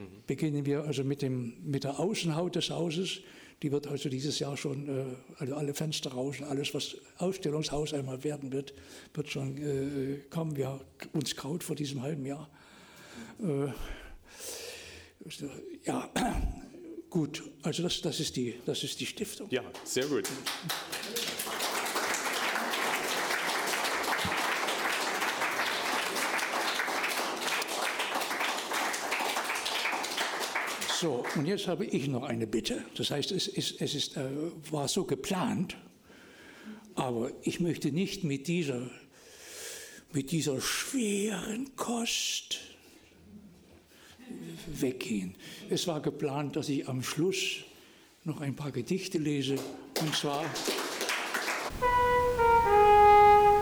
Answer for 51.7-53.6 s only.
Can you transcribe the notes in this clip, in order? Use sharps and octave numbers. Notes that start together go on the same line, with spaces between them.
B4
A#4
G#4